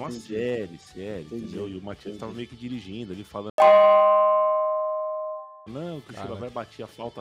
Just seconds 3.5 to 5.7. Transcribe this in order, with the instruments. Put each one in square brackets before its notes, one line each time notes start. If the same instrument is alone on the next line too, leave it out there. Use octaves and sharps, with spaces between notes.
[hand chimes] D#5 G5 C6